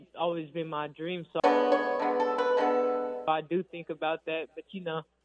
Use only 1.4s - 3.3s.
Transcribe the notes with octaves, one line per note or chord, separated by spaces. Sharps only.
D3 G#3 B3 C#5
C#5
D3 G#3 B3
A4
B4
D3 G#3 B3 A4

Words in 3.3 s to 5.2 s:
I do think about that. But you know,